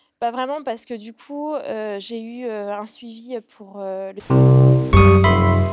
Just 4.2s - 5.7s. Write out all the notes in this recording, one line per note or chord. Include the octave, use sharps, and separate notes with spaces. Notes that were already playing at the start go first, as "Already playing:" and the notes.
C2 C3
F#2 G3 C#6 D#6
F1 E5 B5 C6